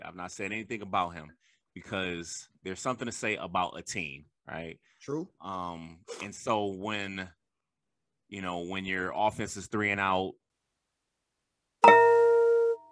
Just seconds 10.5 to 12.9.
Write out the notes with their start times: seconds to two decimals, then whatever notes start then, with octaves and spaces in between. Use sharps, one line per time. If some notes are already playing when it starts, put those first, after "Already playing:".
11.84 A#4 E5 A#5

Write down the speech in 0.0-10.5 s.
I've not said anything about him because there's something to say about a team, right? True. Um, and so when you know when your offense is three and out,